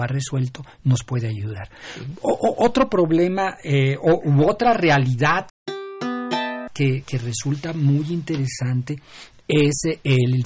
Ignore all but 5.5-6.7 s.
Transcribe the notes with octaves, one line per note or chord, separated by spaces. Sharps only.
G4
B3
D#5 E5 G5 A5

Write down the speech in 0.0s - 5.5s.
ha resuelto, nos puede ayudar. otro problema eh, o, u otra realidad